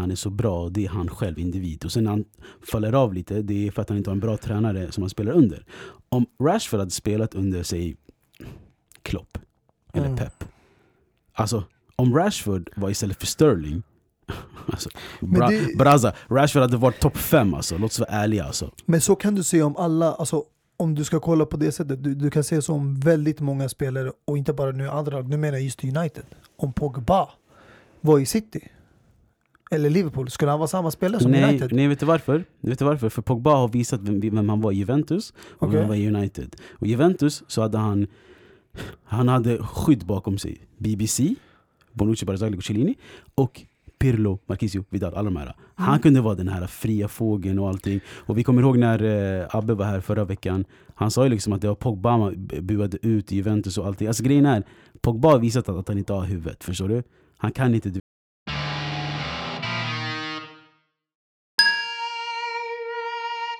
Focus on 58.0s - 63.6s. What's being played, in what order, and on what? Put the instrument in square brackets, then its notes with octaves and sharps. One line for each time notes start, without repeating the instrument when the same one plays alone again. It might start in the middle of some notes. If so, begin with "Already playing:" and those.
[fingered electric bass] D2 [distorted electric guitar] G#2 D3
[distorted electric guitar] E2 C3
[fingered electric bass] A#2 [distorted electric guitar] F3 E4
[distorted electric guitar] D#3
[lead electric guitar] A#4 [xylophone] G#6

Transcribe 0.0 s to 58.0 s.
han är så bra, det är han själv individ. Och sen när han faller av lite, det är för att han inte har en bra tränare som han spelar under. Om Rashford hade spelat under, säg Klopp eller Mm. Pep. Alltså, om Rashford var istället för Sterling, alltså, bra, det- braza, Rashford hade varit topp fem alltså, låt oss vara ärliga alltså. Men så kan du se om alla, alltså om du ska kolla på det sättet, du, du kan se så om väldigt många spelare och inte bara nu andra lag, nu menar jag just United. Om Pogba var i City eller Liverpool, skulle han vara samma spelare som Nej, United? nej, vet du varför? Vet du varför? För Pogba har visat vem, vem han var i Juventus och vem Okej. han var i United. Och i Juventus så hade han Han hade skydd bakom sig. BBC, Bonucci, Barzagli, Cellini och Pirlo, Marquisio, Vidal, alla de här. Han kunde vara den här fria fågeln och allting. Och vi kommer ihåg när eh, Abbe var här förra veckan. Han sa ju liksom att det var Pogba man bu- buade ut i Juventus och allting. Alltså grejen är, Pogba har visat att, att han inte har huvudet, förstår du? Han kan inte du